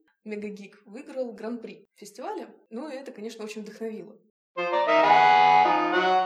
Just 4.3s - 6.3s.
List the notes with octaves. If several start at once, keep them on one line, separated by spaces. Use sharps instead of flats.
F3 C5
D5 A#5
D#4 A#4 E5
G#4 F#5 B5
F3 D#4
F#3 F#5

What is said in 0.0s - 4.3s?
Мегагик, выиграл гран-при фестиваля. Ну и это, конечно, очень вдохновило.